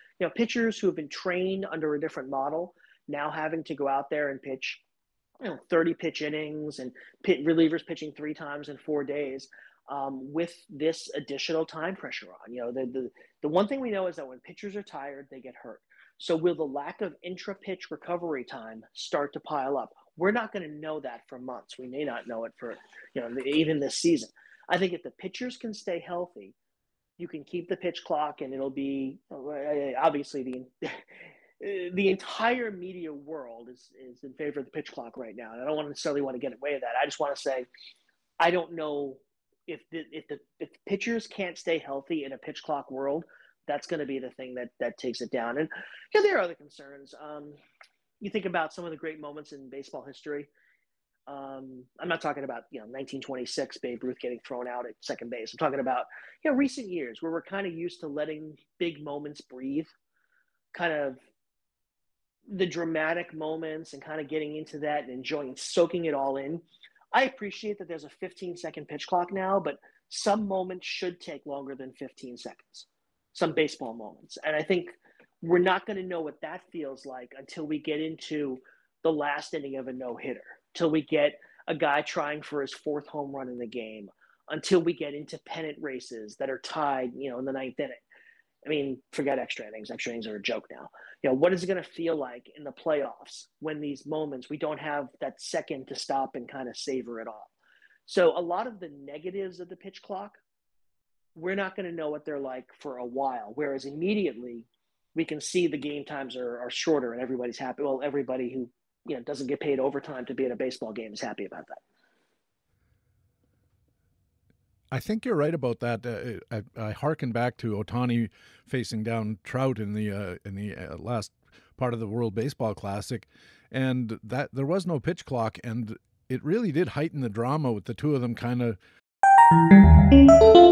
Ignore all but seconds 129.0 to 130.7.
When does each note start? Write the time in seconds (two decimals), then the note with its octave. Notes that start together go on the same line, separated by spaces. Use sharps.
129.23 G5
129.38 A#5
129.51 E3
129.71 G3
129.84 D#2
129.98 D2
130.12 C#4
130.28 E5
130.41 A4
130.55 F4